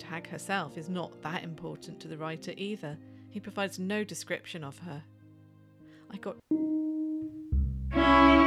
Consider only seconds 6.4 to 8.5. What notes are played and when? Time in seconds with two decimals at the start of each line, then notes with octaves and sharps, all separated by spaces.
6.51 D#4
7.52 C2
7.94 C#4 E4